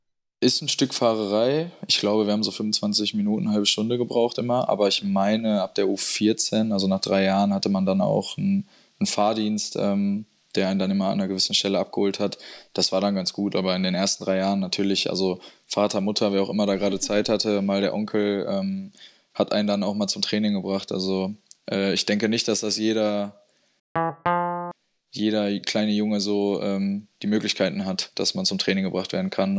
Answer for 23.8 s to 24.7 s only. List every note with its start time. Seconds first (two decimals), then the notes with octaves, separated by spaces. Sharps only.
23.96 E3
24.26 F3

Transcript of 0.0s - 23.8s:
Ist ein Stück Fahrerei. Ich glaube, wir haben so 25 Minuten, eine halbe Stunde gebraucht immer. Aber ich meine, ab der U14, also nach drei Jahren, hatte man dann auch einen, einen Fahrdienst, ähm, der einen dann immer an einer gewissen Stelle abgeholt hat. Das war dann ganz gut. Aber in den ersten drei Jahren natürlich, also Vater, Mutter, wer auch immer da gerade Zeit hatte, mal der Onkel, ähm, hat einen dann auch mal zum Training gebracht. Also äh, ich denke nicht, dass das jeder,